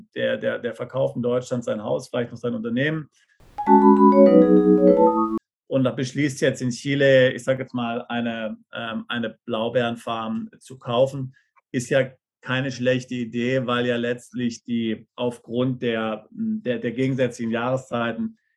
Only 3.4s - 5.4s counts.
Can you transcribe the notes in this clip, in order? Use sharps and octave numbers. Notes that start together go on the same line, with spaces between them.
G#5
G#3 C#4 F#4 A5
B5
B5
C#5
F#3 B3 D#4 B4
G#4
G#4
C#5
A3 E4 B4
A5
D#6
C#6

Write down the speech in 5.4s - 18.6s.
Und da beschließt jetzt in Chile, ich sage jetzt mal, eine, ähm, eine Blaubeerenfarm zu kaufen, ist ja keine schlechte Idee, weil ja letztlich die aufgrund der, der, der gegensätzlichen Jahreszeiten